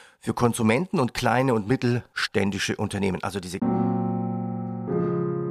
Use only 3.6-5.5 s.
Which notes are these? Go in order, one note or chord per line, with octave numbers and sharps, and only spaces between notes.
A#2 F#3 C4
C#3 F3 G#3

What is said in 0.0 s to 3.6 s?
für Konsumenten und kleine und mittelständische Unternehmen, also diese